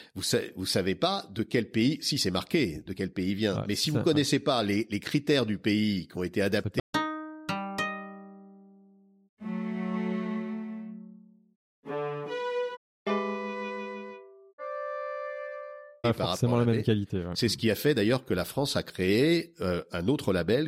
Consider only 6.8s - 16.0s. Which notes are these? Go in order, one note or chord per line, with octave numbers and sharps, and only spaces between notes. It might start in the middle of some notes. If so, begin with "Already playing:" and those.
D#4
G3
D#5
F#3 A3
D3
B4
G#3 G4 B4 E5 D6
C5 D5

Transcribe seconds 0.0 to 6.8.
vous savez, vous savez pas de quel pays, si c'est marqué, de quel pays vient. Ouais, Mais si vous connaissez pas les, les critères du pays qui ont été adaptés